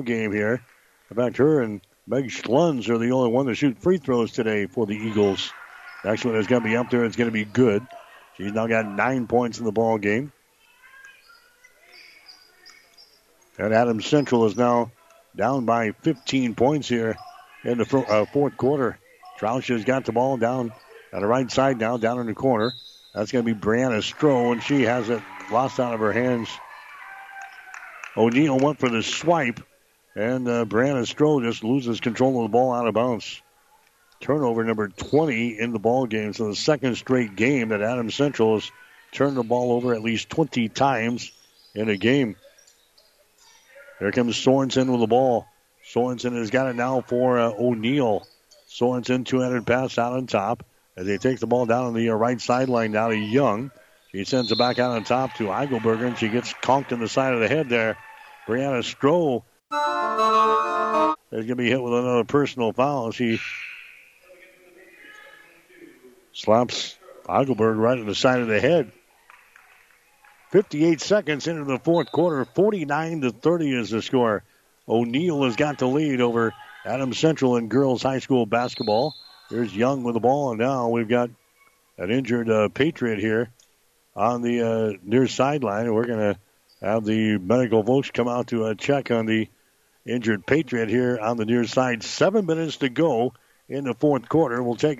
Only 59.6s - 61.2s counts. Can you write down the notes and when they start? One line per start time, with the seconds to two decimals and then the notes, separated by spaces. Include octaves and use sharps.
59.72 D4 E6
59.87 F4
60.02 A3
60.17 A3 E6
60.32 A3 D#6
60.47 D4
60.63 F4
60.78 A3
60.93 D#4 D#6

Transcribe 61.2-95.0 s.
is going to be hit with another personal foul. She slaps Eigelberg right in the side of the head. 58 seconds into the fourth quarter, 49 to 30 is the score. O'Neill has got the lead over Adams Central in girls high school basketball. There's Young with the ball, and now we've got an injured uh, Patriot here on the uh, near sideline. We're going to have the medical folks come out to uh, check on the injured Patriot here on the near side. Seven minutes to go in the fourth quarter. We'll take